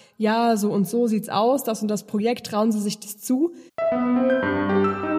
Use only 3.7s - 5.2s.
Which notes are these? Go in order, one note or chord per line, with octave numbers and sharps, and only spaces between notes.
E5
B3
C4
G6
G2
G4
E6
D#4